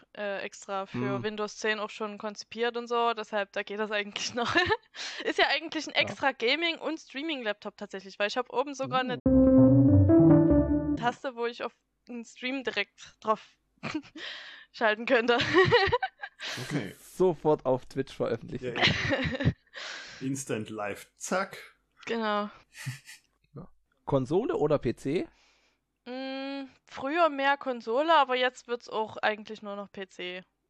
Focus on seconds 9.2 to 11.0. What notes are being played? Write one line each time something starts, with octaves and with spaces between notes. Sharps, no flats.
C#2 C4
C4
B2
C#4
G2 D4
E4
D#3
D4
C#2 D4